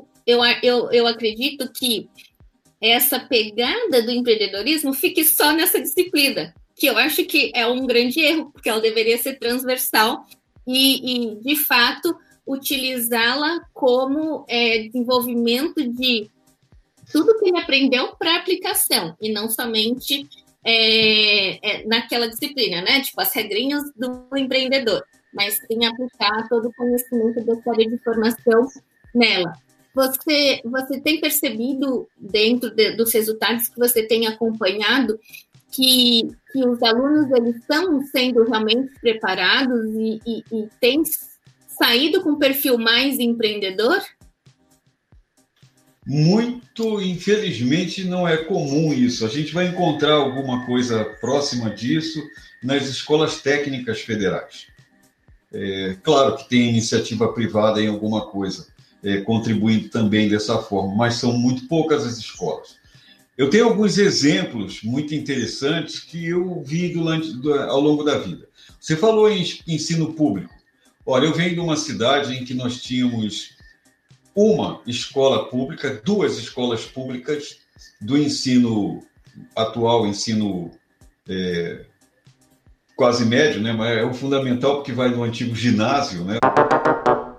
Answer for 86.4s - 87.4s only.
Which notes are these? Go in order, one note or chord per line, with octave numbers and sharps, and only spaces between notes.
G#2 C3
B2 D3
C3 D#3
C3 D#3
B2 D3